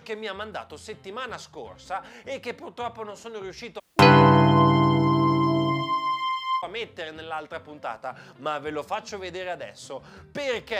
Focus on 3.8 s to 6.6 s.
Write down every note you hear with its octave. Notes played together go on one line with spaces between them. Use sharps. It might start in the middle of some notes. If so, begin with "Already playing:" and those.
G2 C#3 E4 B4 C6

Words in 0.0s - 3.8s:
che mi ha mandato settimana scorsa e che purtroppo non sono riuscito